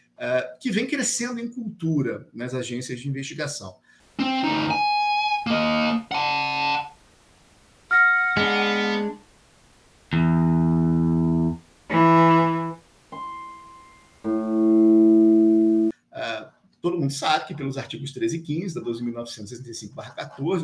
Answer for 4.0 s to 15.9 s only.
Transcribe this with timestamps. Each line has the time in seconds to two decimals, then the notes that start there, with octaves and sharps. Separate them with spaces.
4.19 C4
4.44 D2 D#4
4.71 G#5
5.47 A#3 D#5
6.12 F#5 A5
7.91 F#5 F6 A#6
8.37 G#3 B3 D4
10.13 E2
11.89 E3
13.12 C6
14.24 A2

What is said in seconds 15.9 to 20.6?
Uh, todo mundo sabe que, pelos artigos 13 e 15 da 12.965-14,